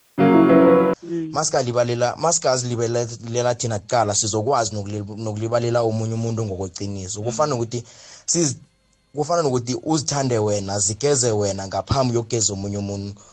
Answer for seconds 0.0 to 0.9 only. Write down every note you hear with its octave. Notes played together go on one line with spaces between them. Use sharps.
C#3 F#3 A#3 C#4
E4
F#3 C#4 E4 B4
B4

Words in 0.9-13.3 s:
Masikalibalela masikazilibalela thina kuqala sizokwazi nokuli- nokulibalela omunye umuntu ngokweqiniso. Kufana nokuthi siz kufana nokuthi uzithande wena zigeze wena ngaphambi yokugeza omunye umuntu